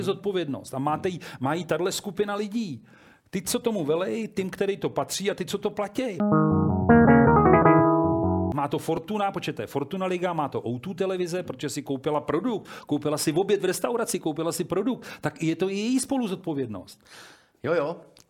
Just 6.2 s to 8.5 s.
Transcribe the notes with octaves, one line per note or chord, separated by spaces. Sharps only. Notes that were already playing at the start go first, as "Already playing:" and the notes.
Already playing: G#3
D#3
F#2
F#2
D#2 A#3
C#3 A#3 C#4
D#2 A#4
G#4
E3 F#4
E4 G#4
D#3 E4 G#4
D#3
F#2
F#2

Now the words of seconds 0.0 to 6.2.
zodpovědnost. A máte, mají tahle skupina lidí. Ty, co tomu velej, tím, který to patří a ty, co to platí.